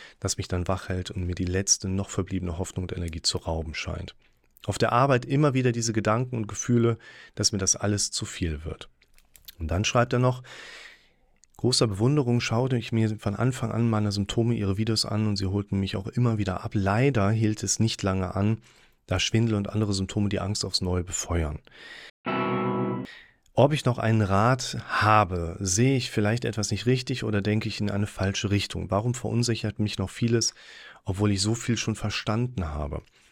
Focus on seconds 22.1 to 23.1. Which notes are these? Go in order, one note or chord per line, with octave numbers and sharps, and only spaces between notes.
C2 B2 E4 E5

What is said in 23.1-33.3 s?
ob ich noch einen Rat habe, sehe ich vielleicht etwas nicht richtig oder denke ich in eine falsche Richtung? Warum verunsichert mich noch vieles, obwohl ich so viel schon verstanden habe?